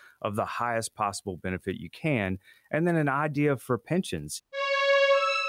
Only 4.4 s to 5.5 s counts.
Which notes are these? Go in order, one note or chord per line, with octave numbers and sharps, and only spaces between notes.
C#5
E6